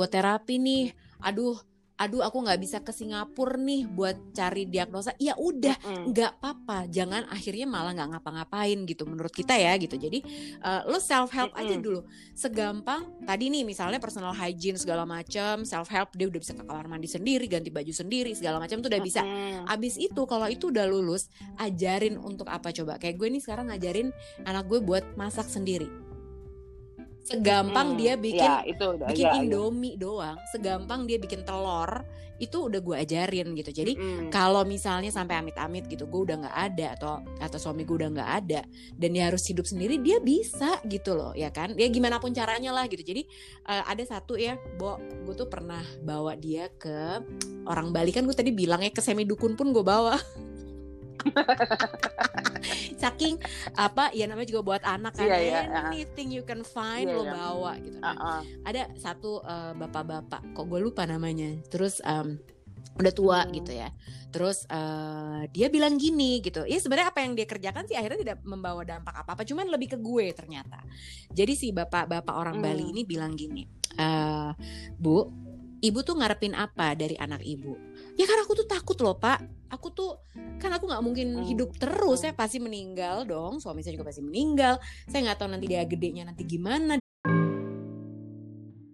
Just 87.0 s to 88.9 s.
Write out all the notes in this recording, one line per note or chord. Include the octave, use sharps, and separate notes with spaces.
A2 E3 D4 G4